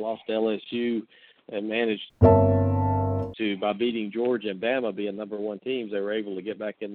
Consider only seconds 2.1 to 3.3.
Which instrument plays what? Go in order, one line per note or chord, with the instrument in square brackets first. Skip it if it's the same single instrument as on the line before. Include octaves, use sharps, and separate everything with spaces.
[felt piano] G1 C4 A#4 C#5 E5 A5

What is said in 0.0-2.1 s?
lost LSU and managed